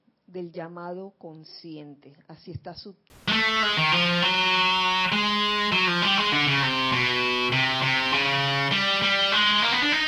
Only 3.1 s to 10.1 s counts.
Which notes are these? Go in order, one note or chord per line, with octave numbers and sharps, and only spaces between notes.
G#3
A3
G#3
D#3
F3
F#3
G#3
F#3
F3
G3
G#3
D3
C#3
C3
B2
C3
C3
C#3
G3
G3
G#3
A#3
B3
D4
D#4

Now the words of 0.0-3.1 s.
del llamado consciente. Así está